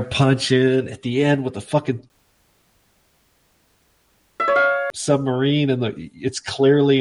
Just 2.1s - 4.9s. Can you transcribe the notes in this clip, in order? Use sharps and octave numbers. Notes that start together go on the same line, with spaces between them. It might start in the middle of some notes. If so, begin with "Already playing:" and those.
E5
C#5
F5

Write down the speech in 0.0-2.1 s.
punching at the end with the fucking